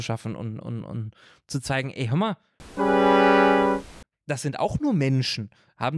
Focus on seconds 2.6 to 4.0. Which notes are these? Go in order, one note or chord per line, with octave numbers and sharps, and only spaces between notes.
G3 C#4 G#4 B4